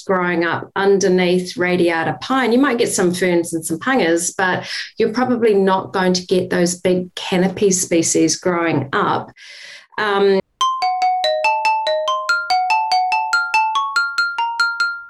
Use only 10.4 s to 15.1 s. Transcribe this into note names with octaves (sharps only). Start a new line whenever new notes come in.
C6
F#5
F#5
D#5
A5
A5
D#5
C6
F6
F#5
A5
F#5
A5
F6
A5
C#6
F6
F6
A#5
F6
F6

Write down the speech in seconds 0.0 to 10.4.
growing up underneath radiata pine. You might get some ferns and some pungas, but you're probably not going to get those big canopy species growing up. Um,